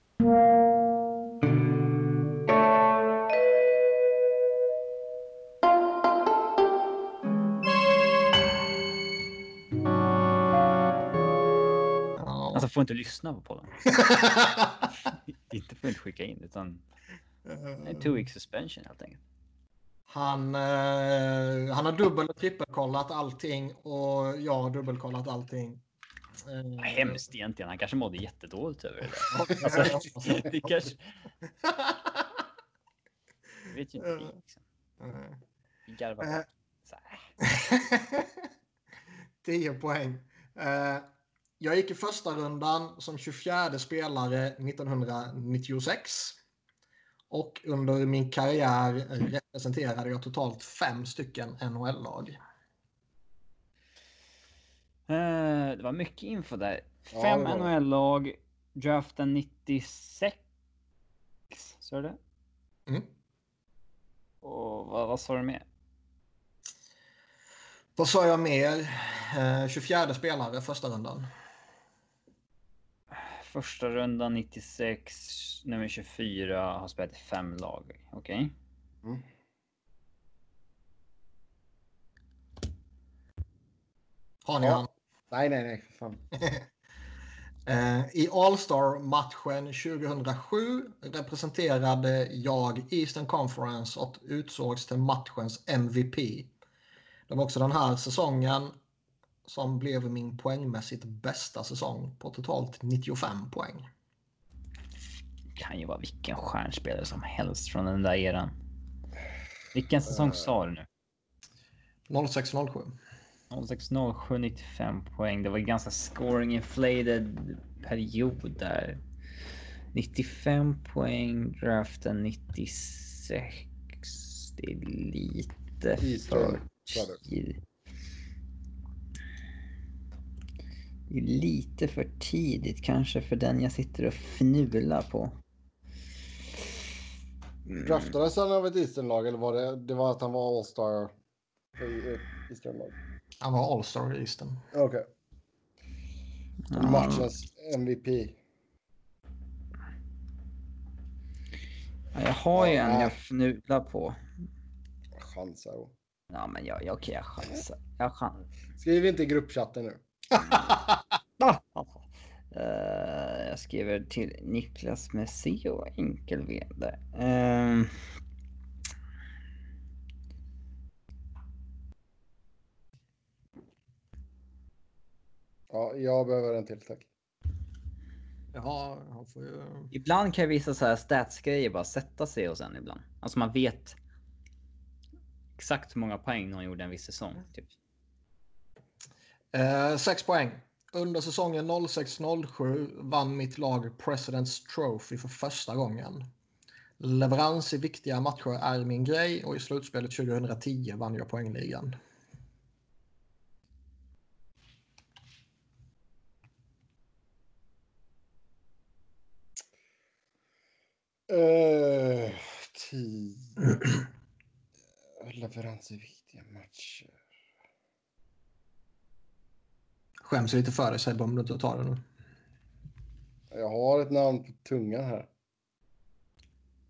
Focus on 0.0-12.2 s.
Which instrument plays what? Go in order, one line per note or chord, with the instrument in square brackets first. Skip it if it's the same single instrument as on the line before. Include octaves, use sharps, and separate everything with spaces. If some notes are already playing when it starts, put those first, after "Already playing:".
[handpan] A#3
[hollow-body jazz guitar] B2 D3
[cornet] A3 [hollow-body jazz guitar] C#5 D5 E5
[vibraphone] B4 D#5
[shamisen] F4
F4
A4
G4
[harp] E3 G#3 C#4
[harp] G3 [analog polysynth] C#5 C6 E7
[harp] G4 [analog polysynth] C#7 [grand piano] F#7
[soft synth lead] G#2 [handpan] C3 D#4 F#4
[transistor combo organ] F#3 C#4 D4
[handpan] C3 E4 [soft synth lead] F5
[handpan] D5
[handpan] E3 F4 [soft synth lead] G#4 [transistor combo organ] C#5